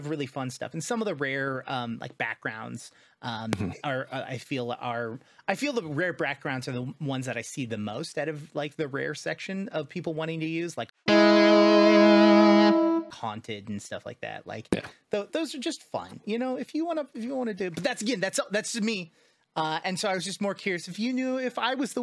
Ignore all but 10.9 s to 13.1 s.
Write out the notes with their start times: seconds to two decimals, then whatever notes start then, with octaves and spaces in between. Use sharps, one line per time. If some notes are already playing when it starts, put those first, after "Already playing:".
11.09 G#3 E4 D#5